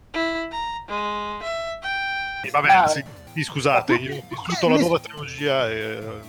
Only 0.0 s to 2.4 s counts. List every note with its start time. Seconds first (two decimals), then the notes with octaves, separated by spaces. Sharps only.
0.14 E4
0.51 A#5
0.88 G#3
1.43 E5
1.82 G5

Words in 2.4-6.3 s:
Sì, vabbè, ah, sì. Sì, scusate, io ho vissuto la nuova trilogia e,